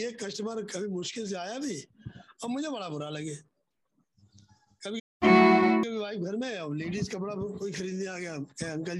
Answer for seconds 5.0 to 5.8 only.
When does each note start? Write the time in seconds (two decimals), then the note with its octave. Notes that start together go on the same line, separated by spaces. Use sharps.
5.22 F#3 G3 A3 E4 F#4